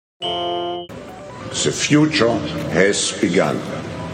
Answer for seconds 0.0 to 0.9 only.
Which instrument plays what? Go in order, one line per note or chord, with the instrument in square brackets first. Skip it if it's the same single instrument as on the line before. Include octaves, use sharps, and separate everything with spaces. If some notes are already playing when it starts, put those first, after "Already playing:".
[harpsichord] F2 A2 C3 [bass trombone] F3 [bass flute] F5 [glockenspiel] F#7 G7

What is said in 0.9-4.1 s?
The future has begun.